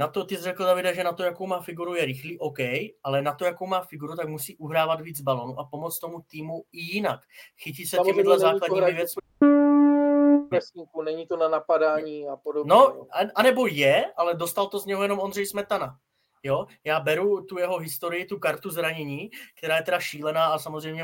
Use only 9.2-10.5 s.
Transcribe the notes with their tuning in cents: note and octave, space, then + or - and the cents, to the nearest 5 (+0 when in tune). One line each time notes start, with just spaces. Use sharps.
D4 -30